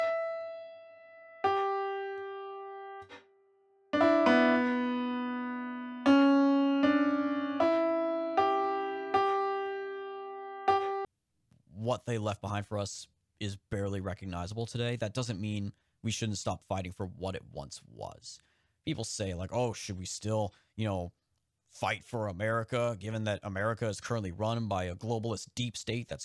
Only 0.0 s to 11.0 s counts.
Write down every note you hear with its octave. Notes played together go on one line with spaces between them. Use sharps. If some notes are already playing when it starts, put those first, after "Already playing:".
Already playing: E5
G4
D4
E4
B3
C#4
D4
E4
G4
G4
G4